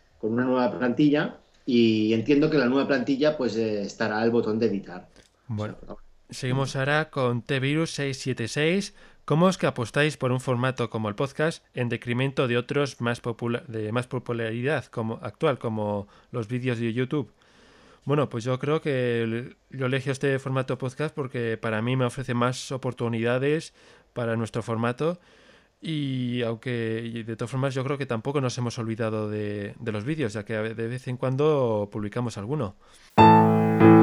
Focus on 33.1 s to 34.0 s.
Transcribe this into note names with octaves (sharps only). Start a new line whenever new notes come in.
A2 E3 A5
A2 E3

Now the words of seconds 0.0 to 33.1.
con una nueva plantilla y entiendo que la nueva plantilla pues eh, estará el botón de editar. Bueno, seguimos ahora con T-Virus676. ¿Cómo es que apostáis por un formato como el podcast en decremento de otros más de más popularidad como actual, como los vídeos de YouTube? Bueno, pues yo creo que yo elegí este formato podcast porque para mí me ofrece más oportunidades para nuestro formato y aunque de todas formas yo creo que tampoco nos hemos olvidado de, los vídeos, ya que de vez en cuando publicamos alguno.